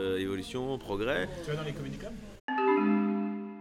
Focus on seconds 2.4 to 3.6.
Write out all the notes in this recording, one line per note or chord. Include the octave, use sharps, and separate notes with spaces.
C4
G4
D4
G#3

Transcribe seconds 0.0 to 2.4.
évolution, progrès. Tu vas dans les comédie clubs?